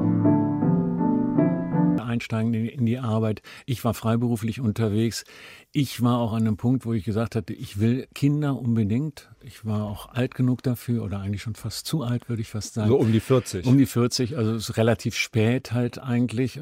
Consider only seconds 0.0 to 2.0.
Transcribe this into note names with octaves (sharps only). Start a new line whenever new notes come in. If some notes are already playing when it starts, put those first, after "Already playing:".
Already playing: A2 F3 B3 D4
D3 A3 E4
C3 F3 B3
B2 A3 D4
F3 C4 E4
F3 B3 D4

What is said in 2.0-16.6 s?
einsteigen in die Arbeit. Ich war freiberuflich unterwegs. Ich war auch an einem Punkt, wo ich gesagt hatte, ich will Kinder unbedingt. Ich war auch alt genug dafür oder eigentlich schon fast zu alt, würde ich fast sagen. So um die 40. Um die 40, also es ist relativ spät halt eigentlich.